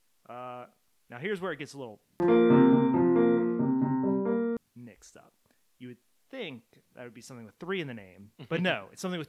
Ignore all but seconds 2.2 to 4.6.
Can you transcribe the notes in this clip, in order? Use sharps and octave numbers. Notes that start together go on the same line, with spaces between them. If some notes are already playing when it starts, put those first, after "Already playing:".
Already playing: F3
A#3
C3
C3
F3
A#3
A#3
C3
C3
G3
A#3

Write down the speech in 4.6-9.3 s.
mixed up. You would think that would be something with three in the name, but no, it's something with